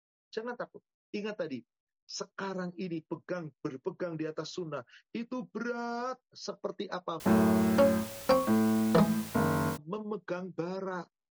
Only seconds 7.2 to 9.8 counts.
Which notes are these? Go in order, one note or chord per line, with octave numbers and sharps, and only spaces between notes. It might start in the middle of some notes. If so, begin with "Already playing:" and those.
F#2 A2
C#4
C4 G5 C#6
A2
E3 G#3
F#1 D#3